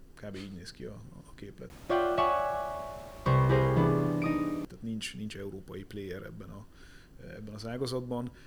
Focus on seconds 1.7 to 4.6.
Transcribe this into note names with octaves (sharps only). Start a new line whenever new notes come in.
F4 C#5 D5 E5 F#5 G5
C#5 D5 E5 F#5 G#5 C#6
C2 B4 C5 C#6
E4 G4 G#4 A#4 C5
E3 B3 D4
D#4 D#6 D7